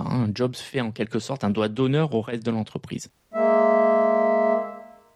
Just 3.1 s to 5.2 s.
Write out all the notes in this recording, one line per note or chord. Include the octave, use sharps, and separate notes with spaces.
G#3 A#3 E5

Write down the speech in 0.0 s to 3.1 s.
Hein. Jobs fait en quelque sorte un doigt d'honneur au reste de l'entreprise.